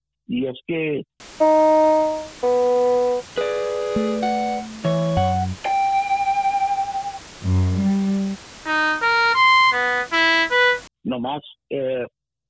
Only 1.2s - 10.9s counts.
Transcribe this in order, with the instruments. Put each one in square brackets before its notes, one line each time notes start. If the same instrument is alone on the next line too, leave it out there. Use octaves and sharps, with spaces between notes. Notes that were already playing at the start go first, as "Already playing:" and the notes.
[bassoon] D#4
B3
[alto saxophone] G#4 [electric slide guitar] B4 D5
[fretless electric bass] A3
[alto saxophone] F#5
[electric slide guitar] E3 [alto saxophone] C#5
[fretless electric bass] F#2 [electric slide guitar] F#5
[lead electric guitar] G5
[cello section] F#2
G3
[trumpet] D#4
A#4
C6
B3
E4
B4